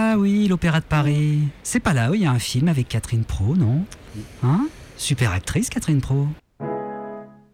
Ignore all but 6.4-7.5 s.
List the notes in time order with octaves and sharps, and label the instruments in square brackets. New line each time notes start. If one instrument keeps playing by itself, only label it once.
[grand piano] C#3 G#3 B3 E4 G#4